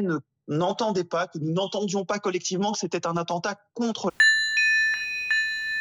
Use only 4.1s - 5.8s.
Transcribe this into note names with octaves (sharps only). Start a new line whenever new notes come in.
A6
D#7
A6
A6